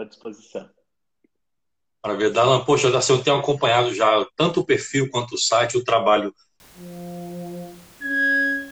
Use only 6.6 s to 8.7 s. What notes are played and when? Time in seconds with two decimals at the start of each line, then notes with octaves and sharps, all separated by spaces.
6.76 F3
8.02 C#4 G#6